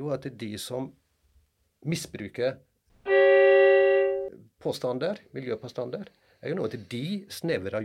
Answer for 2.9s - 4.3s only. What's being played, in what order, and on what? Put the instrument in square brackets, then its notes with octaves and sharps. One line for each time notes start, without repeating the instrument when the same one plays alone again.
[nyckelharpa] G4 C#5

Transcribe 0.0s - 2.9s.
jo at de som misbruker